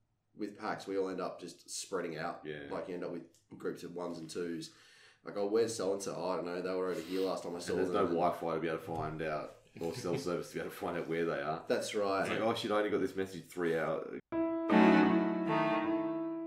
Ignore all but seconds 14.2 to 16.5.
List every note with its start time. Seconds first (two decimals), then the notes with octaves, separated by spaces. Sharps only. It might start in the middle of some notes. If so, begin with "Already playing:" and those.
14.32 E4
14.69 F#3 A3 C#4 D#4 F#4
14.80 E4
14.89 D#4
15.03 D#4
15.08 E4
15.46 D#3 A3 D#4
15.84 E4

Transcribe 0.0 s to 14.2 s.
with packs, we all end up just spreading out. Yeah. Like you end up with groups of ones and twos. Like, oh, where's so and so? I don't know. They were over here last time I saw And there's them. no Wi-Fi to be able to find out or cell service to be able to find out where they are. That's right. It's like, oh shit, I only got this message three hours.